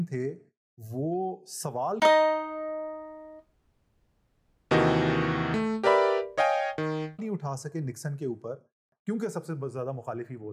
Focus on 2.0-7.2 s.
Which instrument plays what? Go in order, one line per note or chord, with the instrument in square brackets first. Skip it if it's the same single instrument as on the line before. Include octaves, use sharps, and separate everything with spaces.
[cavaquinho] D#4 D#5
[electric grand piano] D#2 C3 D#3 E3 F#4 D#5
A3
G4 A#4 B4 D5 E5 B5
C#5 D#5 F5 G5 G#5
D#3